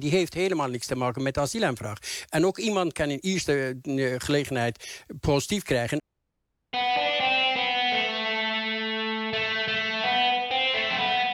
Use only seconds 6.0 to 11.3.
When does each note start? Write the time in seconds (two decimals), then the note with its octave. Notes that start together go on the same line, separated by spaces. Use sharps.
6.74 B3
6.97 D4
7.20 C4
7.56 B3
7.92 A3
9.33 A3
9.68 A3
10.04 B3
10.51 C4
10.74 A3
10.90 C4
10.98 B3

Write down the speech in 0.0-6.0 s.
Die heeft helemaal niks te maken met asielaanvraag. En ook iemand kan in eerste eh, gelegenheid positief krijgen...